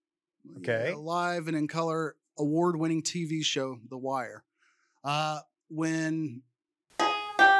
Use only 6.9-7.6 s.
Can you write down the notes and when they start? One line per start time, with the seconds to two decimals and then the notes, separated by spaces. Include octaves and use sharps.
6.99 G#4
7.39 G4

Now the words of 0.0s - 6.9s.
Okay. a live and in color award winning TV show, The Wire. Uh, when